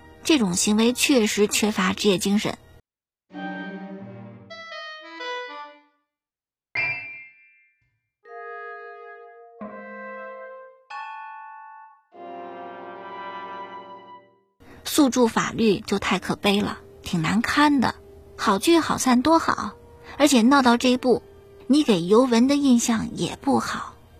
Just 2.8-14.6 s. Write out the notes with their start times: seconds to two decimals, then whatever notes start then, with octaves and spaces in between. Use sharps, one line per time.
3.32 F#3 D4 D#4 G5
3.62 G3
3.97 G2 A#2 A#3
4.50 E5
4.71 D#5
5.03 E4
5.20 B4
5.49 D4
6.75 C7 D7 E7
8.25 G#4 A#4 F5
9.61 G#3 C5 E5
10.90 G#5 A5 C#6 F#6 A6 E7
12.14 F#2 A#2 G3 C4 F4
13.00 B5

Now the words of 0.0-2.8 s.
这种行为确实缺乏职业精神，